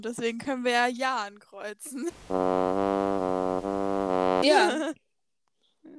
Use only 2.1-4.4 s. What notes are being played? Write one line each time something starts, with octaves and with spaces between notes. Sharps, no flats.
F#2
G2
F#2
G2
F#2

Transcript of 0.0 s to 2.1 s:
Deswegen können wir ja Ja ankreuzen.